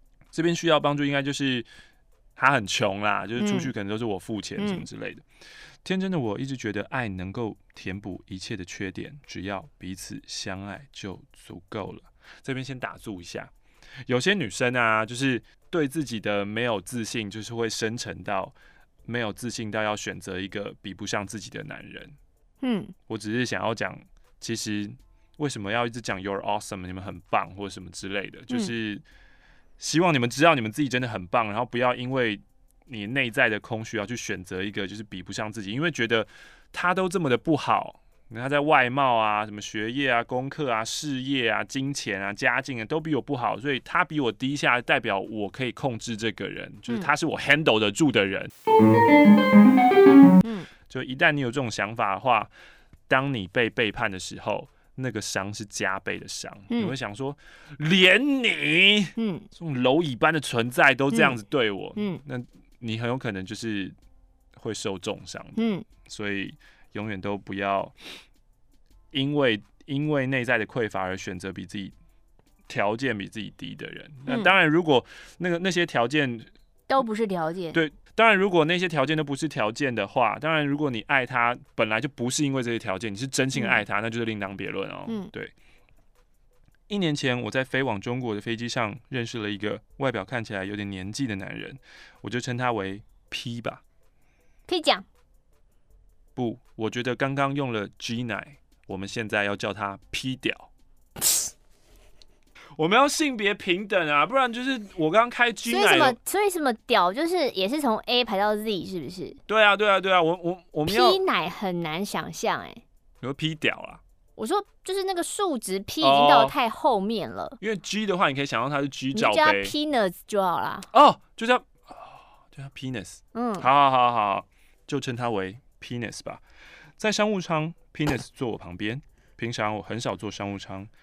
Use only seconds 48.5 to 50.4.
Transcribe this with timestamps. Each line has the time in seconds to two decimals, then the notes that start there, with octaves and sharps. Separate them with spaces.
48.67 A4
48.79 A2
48.94 A#4
49.08 D4
49.25 G#3
49.38 C5
49.53 G#3
49.65 C4
49.77 F#5
49.91 G4
50.06 C#4
50.23 F#3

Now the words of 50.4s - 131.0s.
嗯，就一旦你有这种想法的话，当你被背叛的时候，那个伤是加倍的伤。嗯，你会想说，连你，嗯，这种蝼蚁般的存在都这样子对我，嗯，那你很有可能就是会受重伤。嗯，所以永远都不要因为。因为内在的匮乏而选择比自己条件比自己低的人，那当然，如果那个那些条件都不是条件，对，当然如果那些条件都不是条件的话，当然如果你爱他本来就不是因为这些条件，你是真心爱他，那就是另当别论哦。嗯，对。一年前我在飞往中国的飞机上认识了一个外表看起来有点年纪的男人，我就称他为 P 吧。P 讲？不，我觉得刚刚用了 G 奶。我们现在要叫他 P 屌，我们要性别平等啊，不然就是我刚刚开 G 奶，所以什么？所以什么屌就是也是从 A 排到 Z，是不是？对啊，对啊，对啊，我我我们要 P 奶很难想象哎、欸，你说 P 屌啊？我说就是那个数值 P 已经到太后面了，哦、因为 G 的话，你可以想象它是 G 罩杯，你叫 Penis 就好了哦，就叫哦，就叫 Penis，嗯，好好好好，就称它为 Penis 吧，在商务舱。Penis 坐我旁边，平常我很少坐商务舱。